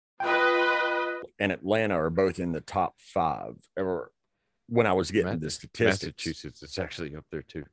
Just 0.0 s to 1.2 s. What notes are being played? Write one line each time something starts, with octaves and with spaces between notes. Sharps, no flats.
F4 B4 D#5 G5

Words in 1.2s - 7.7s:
and Atlanta are both in the top five. Or when I was getting Ma- the statistics, Massachusetts is actually up there too.